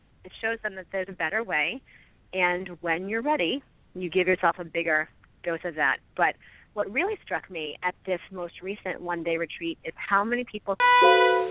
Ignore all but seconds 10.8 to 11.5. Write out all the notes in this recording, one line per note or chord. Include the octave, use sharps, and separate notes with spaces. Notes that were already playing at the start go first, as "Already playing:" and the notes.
Already playing: B4
F#4 A4 C5 F5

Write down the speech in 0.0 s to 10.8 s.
It shows them that there's a better way. And when you're ready, you give yourself a bigger dose of that. But what really struck me at this most recent one day retreat is how many people